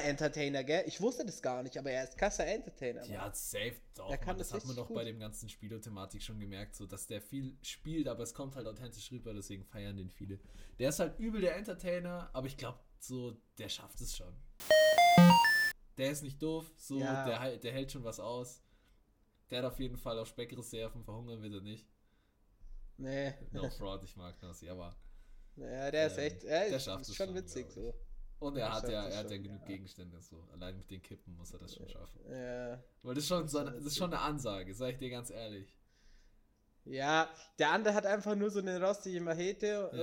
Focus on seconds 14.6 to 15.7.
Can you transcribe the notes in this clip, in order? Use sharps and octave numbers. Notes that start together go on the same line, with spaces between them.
D#5
F5
F3
A#5
A6